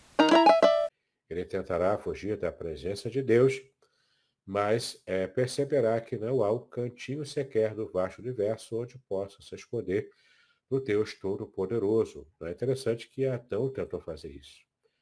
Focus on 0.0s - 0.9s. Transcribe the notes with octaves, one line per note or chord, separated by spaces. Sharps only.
D#3 D#4 A#5
E4 E5 A#5
E5 G#5
D5 E5